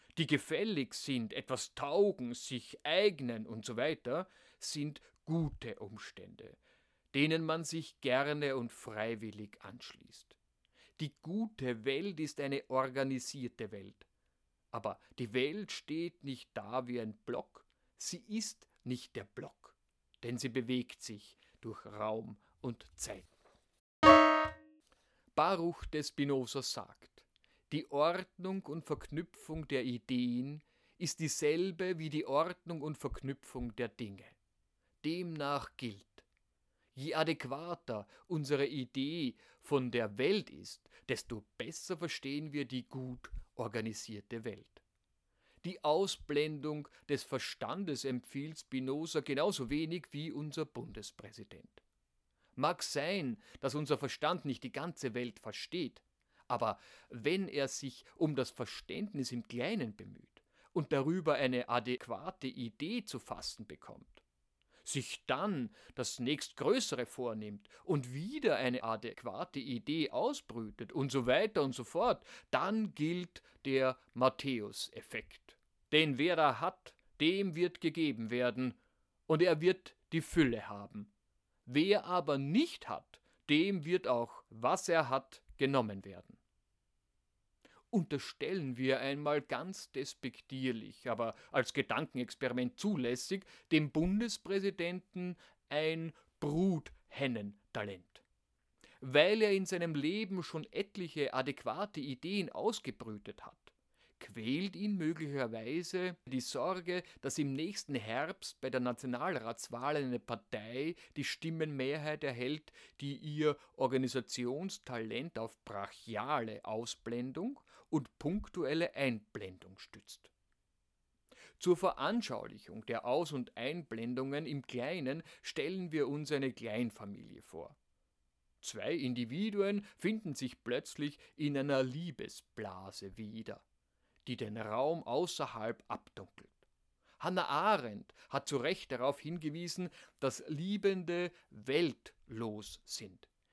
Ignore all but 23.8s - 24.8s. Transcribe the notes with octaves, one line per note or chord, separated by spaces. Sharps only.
D#4 C#5 E5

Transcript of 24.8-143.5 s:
Baruch de Spinoza sagt, die Ordnung und Verknüpfung der Ideen ist dieselbe wie die Ordnung und Verknüpfung der Dinge. Demnach gilt, je adäquater unsere Idee von der Welt ist, desto besser verstehen wir die gut organisierte Welt. Die Ausblendung des Verstandes empfiehlt Spinoza genauso wenig wie unser Bundespräsident. Mag sein, dass unser Verstand nicht die ganze Welt versteht, aber wenn er sich um das Verständnis im Kleinen bemüht und darüber eine adäquate Idee zu fassen bekommt, sich dann das nächstgrößere vornimmt und wieder eine adäquate Idee ausbrütet und so weiter und so fort, dann gilt der Matthäus-Effekt. Denn wer da hat, dem wird gegeben werden, und er wird die Fülle haben. Wer aber nicht hat, dem wird auch, was er hat, genommen werden. Unterstellen wir einmal ganz despektierlich, aber als Gedankenexperiment zulässig, dem Bundespräsidenten ein Bruthennentalent. Weil er in seinem Leben schon etliche adäquate Ideen ausgebrütet hat, quält ihn möglicherweise die Sorge, dass im nächsten Herbst bei der Nationalratswahl eine Partei die Stimmenmehrheit erhält, die ihr Organisationstalent auf brachiale Ausblendung und punktuelle Einblendung stützt. Zur Veranschaulichung der Aus- und Einblendungen im Kleinen stellen wir uns eine Kleinfamilie vor. Zwei Individuen finden sich plötzlich in einer Liebesblase wieder die den Raum außerhalb abdunkelt. Hannah Arendt hat zu Recht darauf hingewiesen, dass Liebende weltlos sind.